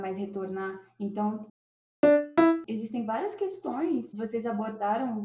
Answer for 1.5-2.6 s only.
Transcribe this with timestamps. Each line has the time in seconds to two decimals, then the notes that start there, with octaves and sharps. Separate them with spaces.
2.03 D4
2.37 E4